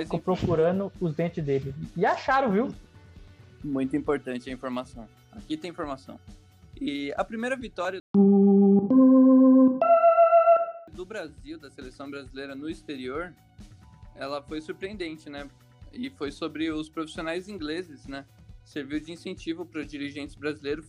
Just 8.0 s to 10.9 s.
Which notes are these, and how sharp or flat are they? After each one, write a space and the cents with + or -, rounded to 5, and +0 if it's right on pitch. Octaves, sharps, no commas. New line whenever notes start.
G3 +20
C4 -5
E5 +35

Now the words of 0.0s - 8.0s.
Mas ficou enfim. procurando os dentes dele. E acharam, viu? Muito importante a informação. Aqui tem informação. E a primeira vitória